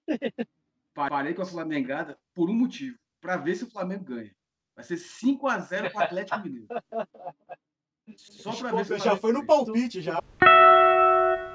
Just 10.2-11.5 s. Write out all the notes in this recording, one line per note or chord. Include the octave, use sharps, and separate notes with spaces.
F#4 E5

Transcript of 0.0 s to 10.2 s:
Parei com a Flamengada por um motivo, para ver se o Flamengo ganha. Vai ser 5 a 0 para o Atlético Mineiro. Só pra ver se já foi no palpite já.